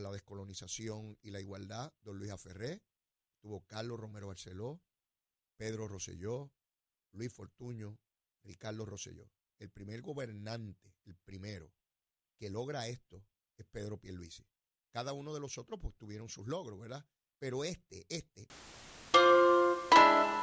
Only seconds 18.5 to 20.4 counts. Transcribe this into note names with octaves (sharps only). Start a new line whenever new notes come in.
F4 C5 D6
G#3 D4 E4 B5